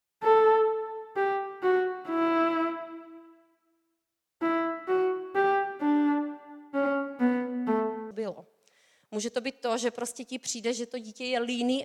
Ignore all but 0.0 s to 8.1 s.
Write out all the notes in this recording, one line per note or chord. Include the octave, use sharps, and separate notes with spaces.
A4
G4
F#4
E4
E4
F#4
G4
D4
C#4
B3
A3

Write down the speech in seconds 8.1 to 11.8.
bylo. Může to být to, že prostě ti přijde, že to dítě je líný